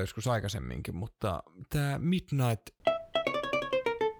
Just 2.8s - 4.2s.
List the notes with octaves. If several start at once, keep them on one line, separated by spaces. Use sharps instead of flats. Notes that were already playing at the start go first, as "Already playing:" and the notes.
E5
E5
C#5
D5
C#5
D5
C#5
C5
A#4
A4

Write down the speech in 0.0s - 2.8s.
joskus aikaisemminkin, mutta tämä Midnight